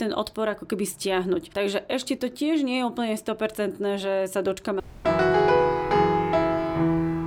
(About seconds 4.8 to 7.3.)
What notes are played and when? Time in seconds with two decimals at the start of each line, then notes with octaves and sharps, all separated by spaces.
5.05 F#2 E3 E4
5.19 F#4
5.34 G#4
5.48 B4
5.91 F#2 E3 G#4
6.33 E4
6.76 E2 E3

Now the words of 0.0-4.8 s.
ten odpor ako keby stiahnuť. Takže ešte to tiež nie je úplne 100%, že sa dočkame